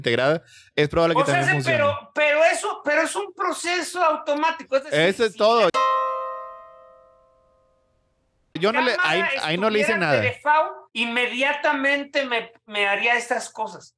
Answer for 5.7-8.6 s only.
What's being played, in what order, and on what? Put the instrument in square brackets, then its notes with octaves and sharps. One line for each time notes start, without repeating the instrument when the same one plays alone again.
[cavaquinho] C5 D#5 E5